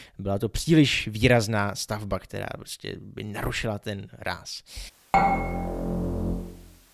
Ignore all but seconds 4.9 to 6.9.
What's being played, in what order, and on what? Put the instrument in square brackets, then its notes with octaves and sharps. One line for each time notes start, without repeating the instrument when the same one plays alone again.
[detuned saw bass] F1 [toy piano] G5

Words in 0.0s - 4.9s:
Byla to příliš výrazná stavba, která prostě by narušila ten ráz.